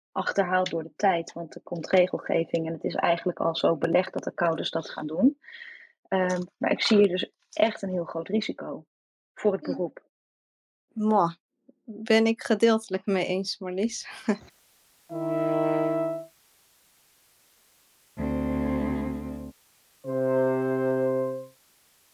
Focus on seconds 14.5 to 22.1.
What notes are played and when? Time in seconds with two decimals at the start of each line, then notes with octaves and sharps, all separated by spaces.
15.12 D#3 E4 E5
18.18 D2 C4
20.07 C3 C5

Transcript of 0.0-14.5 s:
achterhaald door de tijd, want er komt regelgeving en het is eigenlijk al zo belegd dat accountants dat gaan doen. Um, maar ik zie hier dus echt een heel groot risico voor het beroep. Mwah, ben ik gedeeltelijk mee eens, Marlies.